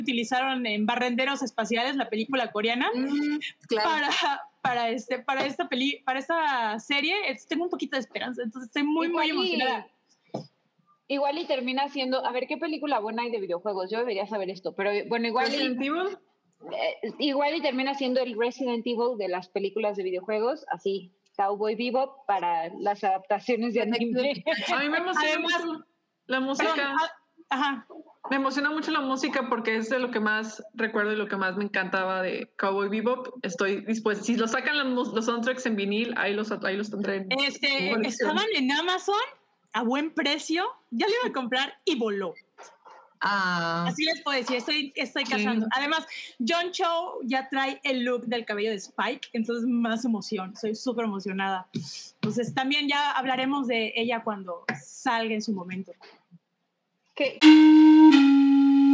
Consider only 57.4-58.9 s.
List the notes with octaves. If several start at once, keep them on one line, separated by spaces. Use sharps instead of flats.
D#4
C#4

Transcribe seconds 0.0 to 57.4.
utilizaron en Barrenderos Espaciales, la película coreana, Mm, claro. para, para, este, para, esta peli, para esta serie. Entonces, tengo un poquito de esperanza. Entonces, estoy muy, muy y- emocionada. Igual y termina siendo, a ver qué película buena hay de videojuegos. Yo debería saber esto, pero bueno, igual y, Resident Evil. Eh, igual y termina siendo el Resident Evil de las películas de videojuegos, así Cowboy Bebop para las adaptaciones de anime. A mí me emociona Además- mucho la música. ah, ajá. Me emociona mucho la música porque es de lo que más recuerdo y lo que más me encantaba de Cowboy Bebop. Estoy dispuesta. Si lo sacan los, los soundtracks en vinil, ahí los, ahí los tendré. en Este, estaban en Amazon a buen precio. Ya lo iba a comprar y voló. Ah, Así les puedo decir, estoy, estoy Sí. cazando. Además, John Cho ya trae el look del cabello de Spike, entonces más emoción. Estoy súper emocionada. Entonces, también ya hablaremos de ella cuando salga en su momento. Qué,